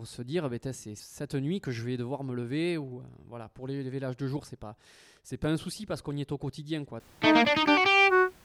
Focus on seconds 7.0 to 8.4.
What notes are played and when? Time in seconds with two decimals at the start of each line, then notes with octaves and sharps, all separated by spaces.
7.24 A3 D#4
7.36 A#3
7.47 D4
7.56 D#4
7.67 D4 G4
7.77 F#4
7.86 G4
8.10 F#4